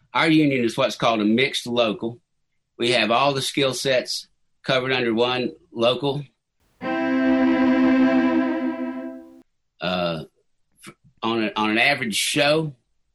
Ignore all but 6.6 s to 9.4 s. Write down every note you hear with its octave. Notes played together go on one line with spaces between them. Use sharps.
C4 E4